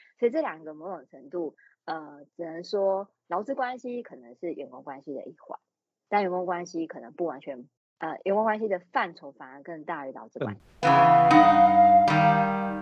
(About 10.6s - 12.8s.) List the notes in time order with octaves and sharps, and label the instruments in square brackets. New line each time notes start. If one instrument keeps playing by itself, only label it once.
[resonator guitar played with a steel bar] C#3 E3 B3 [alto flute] F5
[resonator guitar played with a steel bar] G2 D#4 F#5
D#3 G3